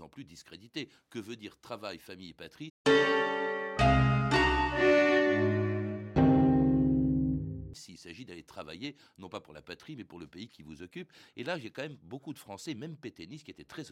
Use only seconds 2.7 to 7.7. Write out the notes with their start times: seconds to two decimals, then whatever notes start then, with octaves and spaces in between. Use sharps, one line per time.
2.86 G3 C#4 A4
3.79 C2 C3 G#3 F5
4.31 D4 F#4 A#5
4.74 D4 F#4
5.28 G#2
6.16 C#2 G2 D#3 C4